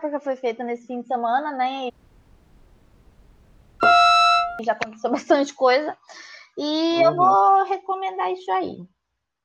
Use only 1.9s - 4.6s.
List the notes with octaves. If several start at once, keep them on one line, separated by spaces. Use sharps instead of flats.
F5 E6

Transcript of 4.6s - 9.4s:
E já aconteceu bastante coisa. E eu Uhum. vou recomendar isso aí.